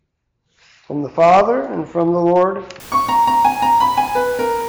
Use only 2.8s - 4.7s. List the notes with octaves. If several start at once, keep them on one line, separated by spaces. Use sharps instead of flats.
C#6
A#5
A#5
G#5
A#5
B5
G#5
B4
A#4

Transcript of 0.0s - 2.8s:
From the Father and from the Lord